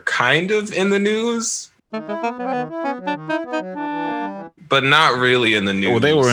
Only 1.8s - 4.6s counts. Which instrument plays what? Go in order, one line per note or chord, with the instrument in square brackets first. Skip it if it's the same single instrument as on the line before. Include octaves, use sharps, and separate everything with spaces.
[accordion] D#3 [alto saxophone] A3
[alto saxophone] G#3 [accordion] E4
[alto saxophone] A#3 [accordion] B3
[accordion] F#3 [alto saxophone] B3
[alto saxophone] C4
[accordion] D#3 [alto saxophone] B3
[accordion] E4
[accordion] B3 [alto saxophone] C#4
[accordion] F#3
[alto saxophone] D4
[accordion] D#3
[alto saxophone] D#4 [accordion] E4
[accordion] B3
[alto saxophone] D#4
[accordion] F#3
[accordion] E3 [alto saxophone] D4
[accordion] E3
A#3
G3
E3